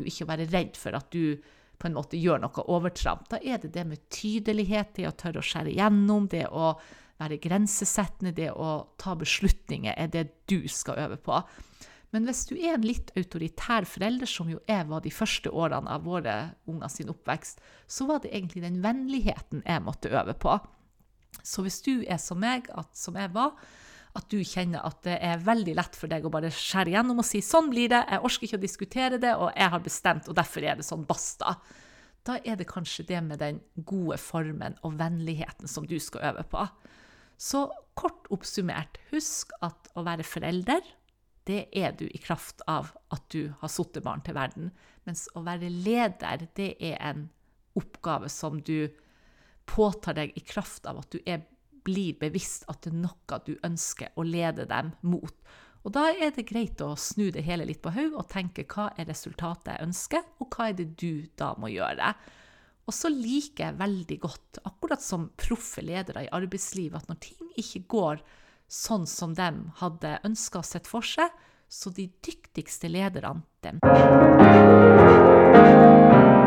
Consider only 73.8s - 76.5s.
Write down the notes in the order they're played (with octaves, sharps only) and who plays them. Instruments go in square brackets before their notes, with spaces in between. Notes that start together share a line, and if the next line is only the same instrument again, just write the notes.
[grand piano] F1 D#2 C#3 [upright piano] C4
[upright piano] C#4
D#4
[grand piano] G#2 F3 G#3 C#4 F4 [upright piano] G4
[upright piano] G#4
A#4
A#4
G4
[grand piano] F1 F2 C3 F3 [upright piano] G#4
[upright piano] A#4
G#4
C4
C4
[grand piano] D#2 D#3 G#3 D#4 [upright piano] A#3
[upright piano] C4
A#3
[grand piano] C#2 C3 G3